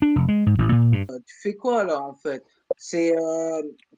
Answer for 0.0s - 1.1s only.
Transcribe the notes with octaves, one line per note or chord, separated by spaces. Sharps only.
D4
F1
G#3
G#2
A1
A#2
G2